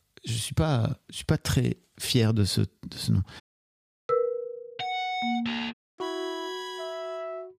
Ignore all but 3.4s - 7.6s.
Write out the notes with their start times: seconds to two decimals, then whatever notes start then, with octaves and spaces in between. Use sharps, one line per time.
4.09 A#4 B4 E6
4.80 F#5
5.22 A#3
5.46 F#4 A4
6.00 E4 F#4 B5 G#6
6.79 E5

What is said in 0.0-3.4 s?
Je suis pas, je suis pas très fier de ce, de ce nom.